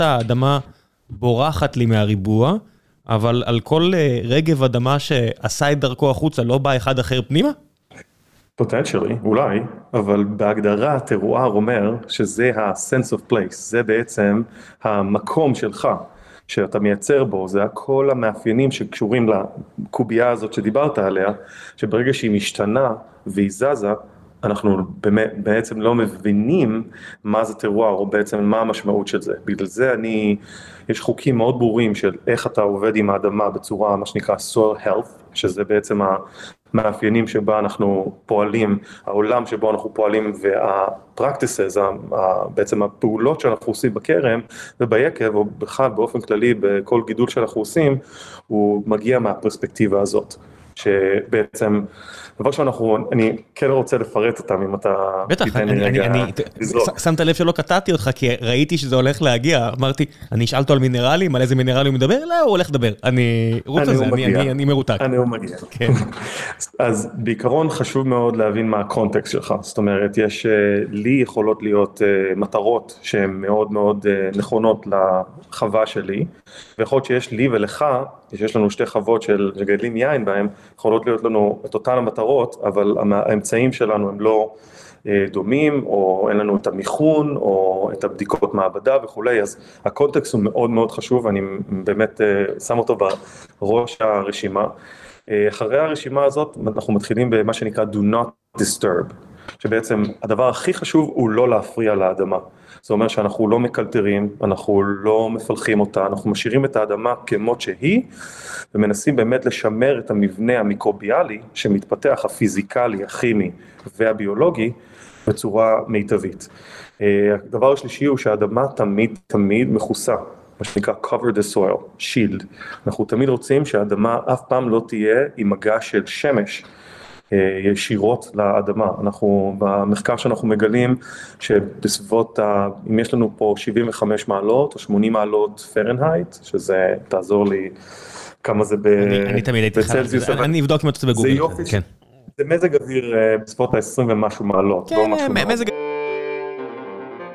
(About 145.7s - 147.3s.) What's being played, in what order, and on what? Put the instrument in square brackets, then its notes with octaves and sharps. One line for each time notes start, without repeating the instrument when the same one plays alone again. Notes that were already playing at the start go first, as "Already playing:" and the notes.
Already playing: [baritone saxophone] D3 [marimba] C5
[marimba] G4
[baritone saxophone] C3 [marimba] A#4
[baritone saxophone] A#2
C3
G2
C3
A#2
F3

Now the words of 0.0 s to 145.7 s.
האדמה בורחת לי מהריבוע, אבל על כל רגב אדמה שעשה את דרכו החוצה לא בא אחד אחר פנימה? פוטנציאלי, אולי, אבל בהגדרה טרואר אומר שזה ה-sense of place, זה בעצם המקום שלך, שאתה מייצר בו, זה הכל המאפיינים שקשורים לקובייה הזאת שדיברת עליה, שברגע שהיא משתנה והיא זזה, אנחנו בעצם לא מבינים מה זה טרואר, או בעצם מה המשמעות של זה. בגלל זה אני, יש חוקים מאוד ברורים של איך אתה עובד עם האדמה בצורה, מה שנקרא soil health, שזה בעצם המאפיינים שבה אנחנו פועלים, העולם שבו אנחנו פועלים וה-practices, בעצם הפעולות שאנחנו עושים בכרם וביקב, או בכלל באופן כללי בכל גידול שאנחנו עושים, הוא מגיע מהפרספקטיבה הזאת. שבעצם, דבר שאנחנו, אני כן רוצה לפרט אותם אם אתה... בטח, אני, שמת לב שלא קטעתי אותך כי ראיתי שזה הולך להגיע, אמרתי, אני אשאל אותו על מינרלים, על איזה מינרלים הוא מדבר? לא, הוא הולך לדבר, אני רוץ על זה, אני מרותק. אני הוא מגיע. כן. אז בעיקרון חשוב מאוד להבין מה הקונטקסט שלך, זאת אומרת, יש, לי יכולות להיות מטרות שהן מאוד מאוד נכונות לחווה שלי, ויכול להיות שיש לי ולך, שיש לנו שתי חוות של מגדלים יין בהם, יכולות להיות לנו את אותן המטרות, אבל האמצעים שלנו הם לא דומים, או אין לנו את המיכון, או את הבדיקות מעבדה וכולי, אז הקונטקסט הוא מאוד מאוד חשוב, ואני באמת שם אותו בראש הרשימה. אחרי הרשימה הזאת אנחנו מתחילים במה שנקרא do not disturb, שבעצם הדבר הכי חשוב הוא לא להפריע לאדמה. זה אומר שאנחנו לא מקלטרים, אנחנו לא מפלחים אותה, אנחנו משאירים את האדמה כמות שהיא ומנסים באמת לשמר את המבנה המיקרוביאלי שמתפתח הפיזיקלי, הכימי והביולוגי בצורה מיטבית. הדבר השלישי הוא שהאדמה תמיד תמיד מכוסה, מה שנקרא cover the soil, shield. אנחנו תמיד רוצים שהאדמה אף פעם לא תהיה עם מגע של שמש. ישירות לאדמה, אנחנו במחקר שאנחנו מגלים שבסביבות, אם יש לנו פה 75 מעלות או 80 מעלות פרנהייט, שזה תעזור לי כמה זה בצלזיוס, אני אבדוק אם אתה רוצה בגוגל, זה מזג אוויר בסביבות ה-20 ומשהו מעלות, כן, מזג